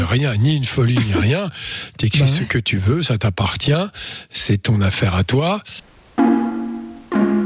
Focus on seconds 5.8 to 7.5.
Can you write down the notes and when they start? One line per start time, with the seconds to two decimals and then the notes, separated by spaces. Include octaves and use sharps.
6.18 A#3 C#4 E4
7.12 G#3 C#4 F4